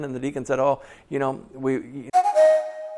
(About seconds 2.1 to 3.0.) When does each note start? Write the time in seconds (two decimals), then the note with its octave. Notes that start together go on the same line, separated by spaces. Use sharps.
2.14 F#5
2.24 G#5
2.34 D#5